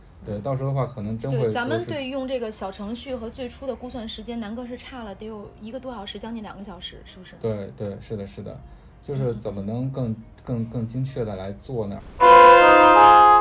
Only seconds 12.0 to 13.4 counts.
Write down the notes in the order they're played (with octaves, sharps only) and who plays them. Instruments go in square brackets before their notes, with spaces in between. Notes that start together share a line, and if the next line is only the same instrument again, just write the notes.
[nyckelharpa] F4 C5 [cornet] B4
[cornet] D#4
G#4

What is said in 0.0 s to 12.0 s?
对，到时候的话可能真会对，咱们对用这个小程序和最初的估算时间，南哥是差了得有一个多小时，将近两个小时，是不是？对对，是的，是的，就是怎么能更更更精确的来做呢？